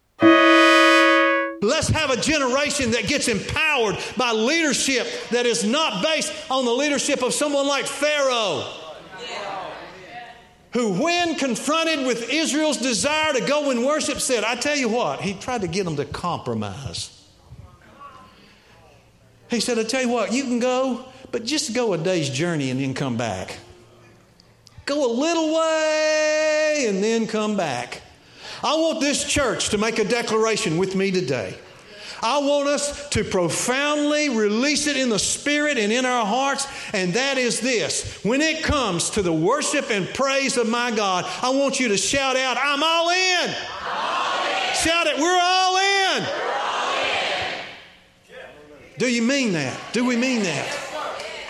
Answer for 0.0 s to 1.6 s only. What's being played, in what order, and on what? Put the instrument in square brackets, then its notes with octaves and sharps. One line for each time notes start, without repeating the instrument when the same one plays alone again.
[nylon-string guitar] E4 [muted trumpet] B4 [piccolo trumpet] C#5 [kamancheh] D#5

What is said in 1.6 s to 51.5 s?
Let's have a generation that gets empowered by leadership that is not based on the leadership of someone like Pharaoh who, when confronted with Israel's desire to go and worship, said, I tell you what, he tried to get them to compromise. He said, I tell you what, you can go, but just go a day's journey and then come back. Go a little way and then come back. I want this church to make a declaration with me today. I want us to profoundly release it in the spirit and in our hearts, and that is this. When it comes to the worship and praise of my God, I want you to shout out, I'm all in. All in. Shout it, we're all in. We're all in. Do you mean that? Do we mean that?